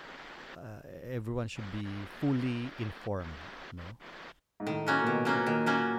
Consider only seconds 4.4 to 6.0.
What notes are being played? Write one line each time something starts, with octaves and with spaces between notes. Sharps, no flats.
G#2
A2 D#3
F#3 A#3 C#4 F#4
A#2
B2 D#3
F#3 A#3 C#4 F#4
B2
A#2 D#3
F#3 A#3 C#4 F#4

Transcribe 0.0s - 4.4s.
uh, everyone should be fully informed no